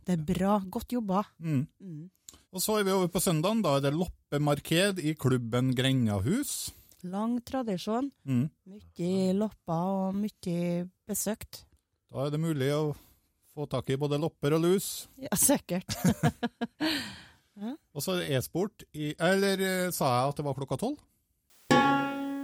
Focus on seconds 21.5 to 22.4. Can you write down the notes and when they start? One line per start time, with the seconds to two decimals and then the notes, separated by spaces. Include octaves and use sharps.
21.71 C#4